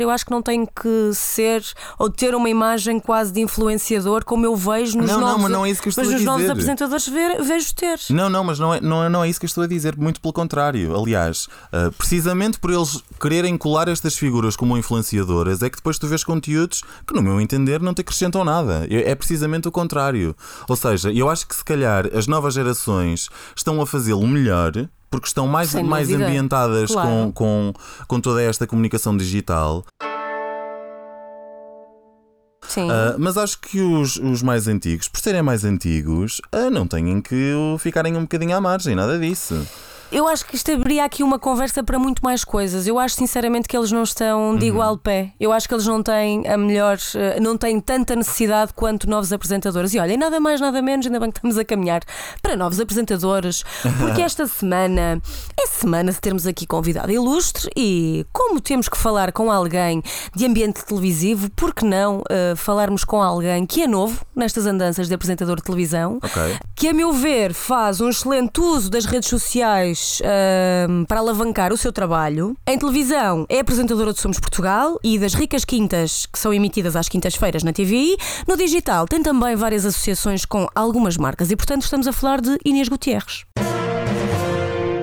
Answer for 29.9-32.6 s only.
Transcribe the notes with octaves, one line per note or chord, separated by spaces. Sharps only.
A3 A#3 D4 E6